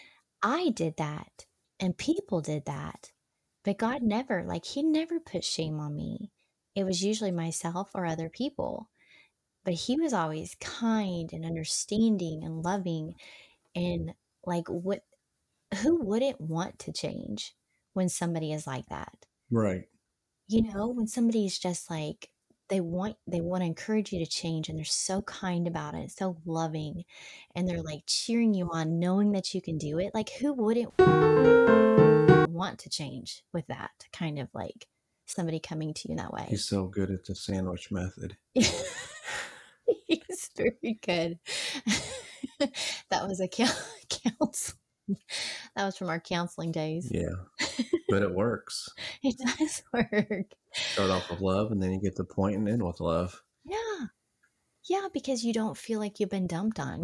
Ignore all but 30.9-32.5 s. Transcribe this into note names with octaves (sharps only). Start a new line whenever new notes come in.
F#4
D#3
A4
C4
A#4
A3 C5
D#3 A4
D#3 F#4